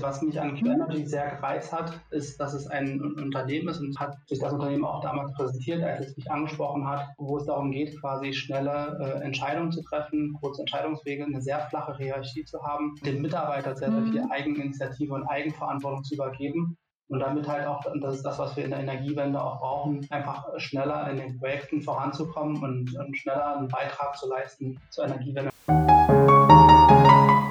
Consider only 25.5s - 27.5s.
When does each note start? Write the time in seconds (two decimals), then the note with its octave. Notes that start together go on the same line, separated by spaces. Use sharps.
25.68 D#2 F#5
25.88 G#5
26.09 C#3 G#3
26.28 C#6
26.49 D#2 A#5
26.69 A#5
26.89 C#3 G#3 G#5
27.05 A#5
27.09 B5
27.29 B5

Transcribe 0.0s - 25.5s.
was mich an Q mhm. Energy sehr gereizt hat, ist, dass es ein Unternehmen ist und hat sich das Unternehmen auch damals präsentiert, als es mich angesprochen hat, wo es darum geht, quasi schnelle äh, Entscheidungen zu treffen treffen, kurze Entscheidungswege, eine sehr flache Hierarchie zu haben, den Mitarbeitern sehr, sehr viel mhm. Eigeninitiative und Eigenverantwortung zu übergeben und damit halt auch, und das ist das, was wir in der Energiewende auch brauchen, einfach schneller in den Projekten voranzukommen und, und schneller einen Beitrag zu leisten zur Energiewende